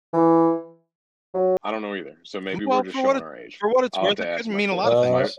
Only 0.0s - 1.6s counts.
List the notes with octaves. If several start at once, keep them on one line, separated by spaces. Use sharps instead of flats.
E3
F#3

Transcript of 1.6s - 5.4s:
I don't know either. So maybe Well, we're just for showing it- our age. For what it's I'll worth, it ask could mean a lot of Uh, things.